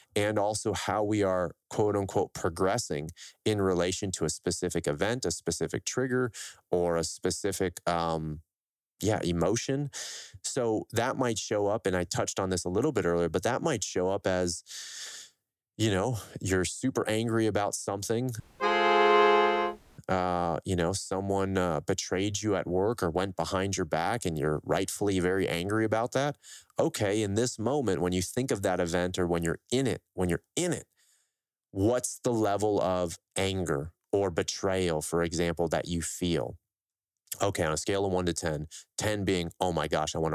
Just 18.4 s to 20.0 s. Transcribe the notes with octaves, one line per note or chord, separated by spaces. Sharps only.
G#3 F4 G#4 A4 C5